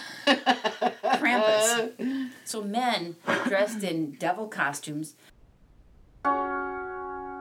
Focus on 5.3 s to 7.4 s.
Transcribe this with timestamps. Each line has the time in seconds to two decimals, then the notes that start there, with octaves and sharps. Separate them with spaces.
6.24 C#4 F#4 F#5